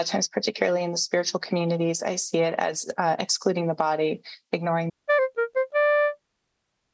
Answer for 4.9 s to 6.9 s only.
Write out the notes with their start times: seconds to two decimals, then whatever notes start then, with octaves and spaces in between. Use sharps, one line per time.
5.09 D5
5.19 C5
5.38 A#4
5.56 C5
5.75 D5